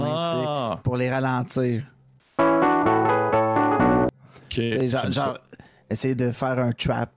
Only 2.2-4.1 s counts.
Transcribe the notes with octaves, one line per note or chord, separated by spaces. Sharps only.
E3 C#4 E4
D4 F#4
A2 F#4 A4
A4
G#4 B4
A2 A4 C#5
D4 F#4
G#4
B1 D4 F#4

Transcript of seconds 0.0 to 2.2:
tu sais, Ah, pour les ralentir.